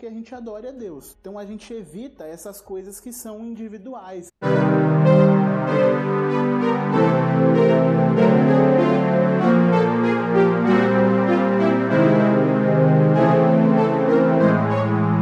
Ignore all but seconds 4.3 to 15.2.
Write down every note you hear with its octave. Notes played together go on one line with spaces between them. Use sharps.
C3 D#3 G3 B4
C5
D3 G3 B3 C5
B4
A#4
C3 E3 A3 C4 A4
A#4
D3 F#3 A3 C4 A#4
G#4
F4
A#2 F3 A#3 F#4
A4
G#4
G4
A#2 G3 C4 F#4
F4
E4
C3 D#3 G#3 C4 E4
C#3 E3 A3 C4 G#4
A4
A#4
A2 E3 G#3 C5
C#5